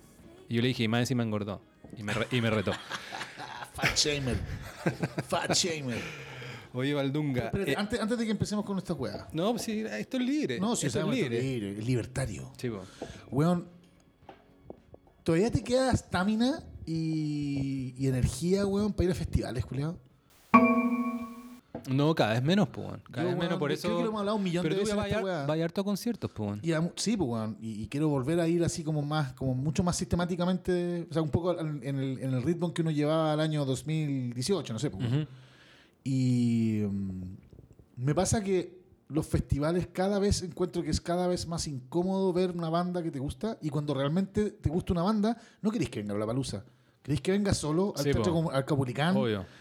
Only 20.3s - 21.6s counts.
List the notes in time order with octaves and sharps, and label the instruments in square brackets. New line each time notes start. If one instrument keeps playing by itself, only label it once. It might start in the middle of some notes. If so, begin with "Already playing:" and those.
[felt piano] A#3 B3 E5 C#6 D7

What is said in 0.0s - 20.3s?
Y yo le dije, y más encima engordó. Y me, re- y me retó. Fat Shamer. Fat Shamer. Oye, Valdunga. Espérate, eh, antes, antes de que empecemos con esta weá. no, sí, esto es libre. No, si esto es libre. libre, libertario. Sí, po. Weón, ¿todavía te queda estamina y, y energía, weón, para ir a festivales, culiado?